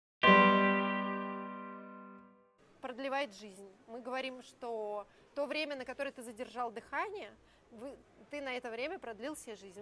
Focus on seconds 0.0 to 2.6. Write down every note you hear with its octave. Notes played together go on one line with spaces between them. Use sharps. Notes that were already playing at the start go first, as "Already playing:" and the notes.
G3 B3 G4 D#5 C6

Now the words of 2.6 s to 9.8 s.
продлевает жизнь. Мы говорим, что то время, на которое ты задержал дыхание, вы, ты на это время продлил себе жизнь.